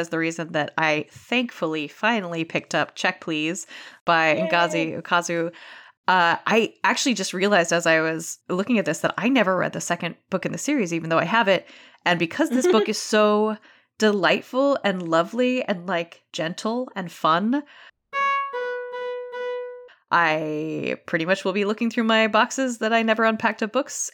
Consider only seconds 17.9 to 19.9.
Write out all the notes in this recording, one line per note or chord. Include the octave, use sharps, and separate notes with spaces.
C#5
B4
B4
B4